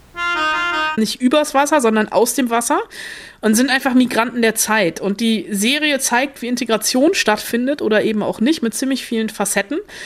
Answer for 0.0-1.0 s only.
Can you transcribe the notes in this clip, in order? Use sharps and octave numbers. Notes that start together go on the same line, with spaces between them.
F4
D#4
F4
D#4